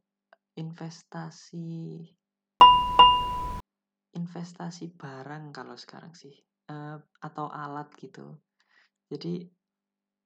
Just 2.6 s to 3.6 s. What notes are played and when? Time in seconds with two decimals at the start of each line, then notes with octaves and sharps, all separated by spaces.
2.61 B5
2.99 B5